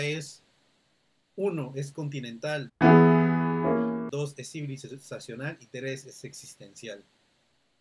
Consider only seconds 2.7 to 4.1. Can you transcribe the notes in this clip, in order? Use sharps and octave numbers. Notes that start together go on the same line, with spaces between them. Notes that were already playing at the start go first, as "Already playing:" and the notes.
E3 B3 E4 G#4
A#3 C#4 E4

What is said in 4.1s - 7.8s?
dos, es civilizacional y tres, es existencial.